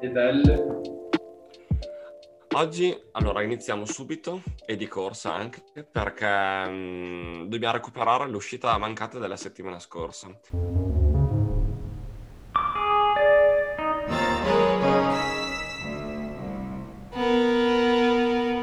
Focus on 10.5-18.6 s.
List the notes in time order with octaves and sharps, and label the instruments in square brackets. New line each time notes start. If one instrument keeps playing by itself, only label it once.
[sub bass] F2
F#2
D2
C#3
G#2
D1
[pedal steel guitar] D6
G#4
D5
D#4
[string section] D#2 C4 F4 A#5 E6 A6
F#3 G#3 G#4 A#4 B4 C#5
C#3 C#4 D#4 G#4
E6 B6
D2
C2
[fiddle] B3 A#4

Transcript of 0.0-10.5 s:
Ed Elle. Oggi, allora, iniziamo subito e di corsa anche, perché mh, dobbiamo recuperare l'uscita mancata della settimana scorsa.